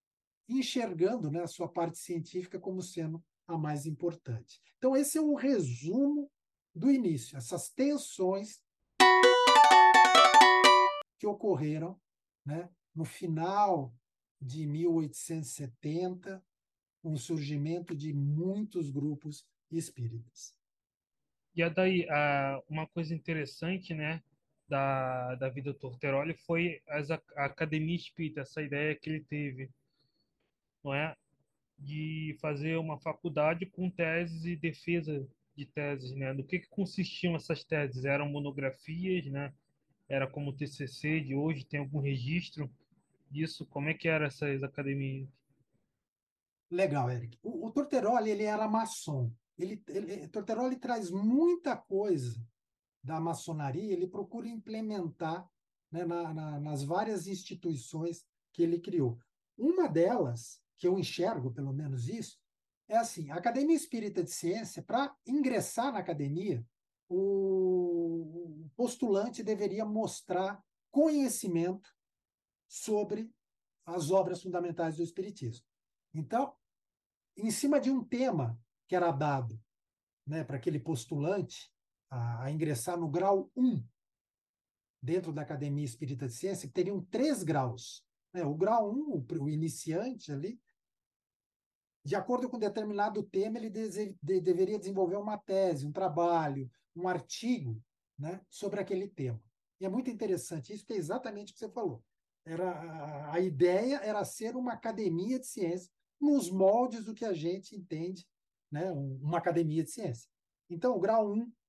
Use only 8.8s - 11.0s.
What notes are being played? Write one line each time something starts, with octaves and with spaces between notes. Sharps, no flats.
F#4 B5
B4
D5 B5
A5
F#5
F#4 A5
F#4 A5
F#5
D5 E5
F#5
A5
F#4 B5
D5 B5